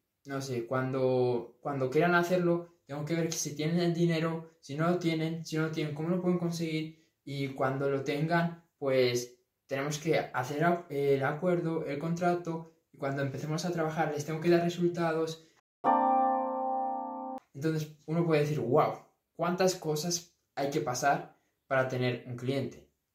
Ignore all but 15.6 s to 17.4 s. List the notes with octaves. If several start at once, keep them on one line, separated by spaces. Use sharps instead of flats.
A#3 C4 D4 D5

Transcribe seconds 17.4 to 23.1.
Entonces uno puede decir, wow, ¿cuántas cosas hay que pasar para tener un cliente?